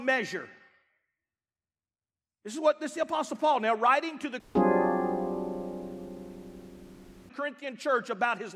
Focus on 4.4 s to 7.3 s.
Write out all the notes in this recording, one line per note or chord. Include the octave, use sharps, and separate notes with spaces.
F#3 G3 C4 D4 F4 G#4